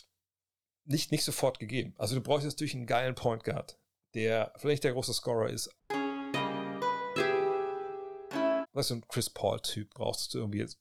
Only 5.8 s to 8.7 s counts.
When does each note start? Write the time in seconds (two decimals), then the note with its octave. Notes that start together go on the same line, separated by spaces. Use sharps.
5.90 C#4 G#4
6.34 C#3 G3 A#3 D#5
6.82 B4
7.16 G4 G#4 E5
8.31 A3 C#4 E4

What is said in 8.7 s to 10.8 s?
Was du, ein Chris Paul-Typ brauchst du irgendwie jetzt.